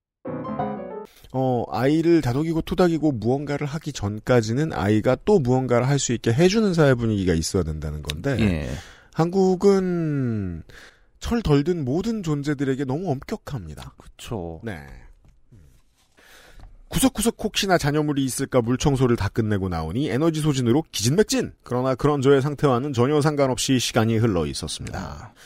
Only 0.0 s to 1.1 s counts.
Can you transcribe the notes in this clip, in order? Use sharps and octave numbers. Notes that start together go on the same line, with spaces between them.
F#2 B2 D#3 B3 C4 F#4
D2 C4 C6
C#2 G#3 C4 F5 F#5 B5
F#3 B3 C#5 D5
G#3 A4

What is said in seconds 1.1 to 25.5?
어, 아이를 다독이고 토닥이고 무언가를 하기 전까지는 아이가 또 무언가를 할 수 있게 해주는 사회 분위기가 있어야 된다는 건데, 예. 한국은 철 덜 든 모든 존재들에게 너무 엄격합니다. 그쵸. 네. 구석구석 혹시나 잔여물이 있을까 물청소를 다 끝내고 나오니 에너지 소진으로 기진맥진. 그러나 그런 저의 상태와는 전혀 상관없이 시간이 흘러 있었습니다.